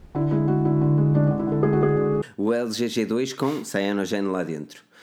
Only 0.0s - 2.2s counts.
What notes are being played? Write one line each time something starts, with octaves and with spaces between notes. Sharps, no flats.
D3 E4
G#3 E4
G#3 F#4
D3 E4
D3
G#3
G#3 D4
D4
D3
E4
D3 A4
G#3 G#4
F#4
G#3 G#4
D3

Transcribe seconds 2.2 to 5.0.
O LG G2 com Cyanogen lá dentro.